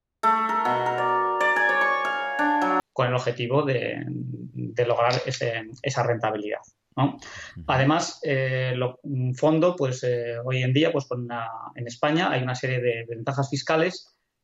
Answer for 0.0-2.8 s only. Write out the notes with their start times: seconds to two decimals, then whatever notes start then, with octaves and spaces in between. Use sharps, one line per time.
0.23 A3
0.49 A#4
0.65 B2
0.86 A#4
0.98 D5
1.40 D5
1.56 G#5
1.69 C#5
1.81 C#6
2.05 F5
2.39 D4
2.62 F#3